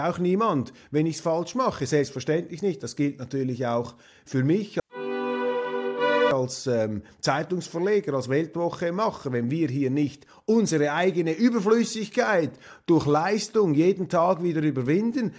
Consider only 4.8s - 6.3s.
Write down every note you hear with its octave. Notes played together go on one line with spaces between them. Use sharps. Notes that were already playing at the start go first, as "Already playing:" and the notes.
D#3 B3 D4 G4 B4
D#3 B3 D4 B4 D5